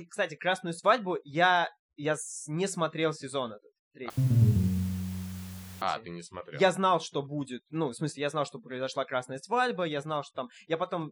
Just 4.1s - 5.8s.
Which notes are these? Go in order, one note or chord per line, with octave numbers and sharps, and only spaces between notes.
C3
A#2
G#2
F#2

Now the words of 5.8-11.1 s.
А, ты не смотрел. Я знал, что будет, ну, в смысле, я знал, что произошла красная свадьба, я знал, что там... Я потом,